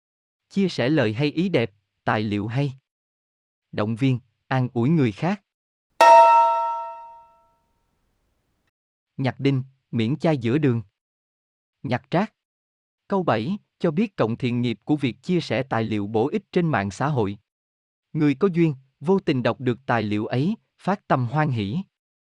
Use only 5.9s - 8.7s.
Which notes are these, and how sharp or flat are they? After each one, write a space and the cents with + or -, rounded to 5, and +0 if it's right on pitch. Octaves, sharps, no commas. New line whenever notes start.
E5 +15 A#5 -5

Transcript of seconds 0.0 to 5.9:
Chia sẻ lời hay ý đẹp, tài liệu hay. Động viên, an ủi người khác.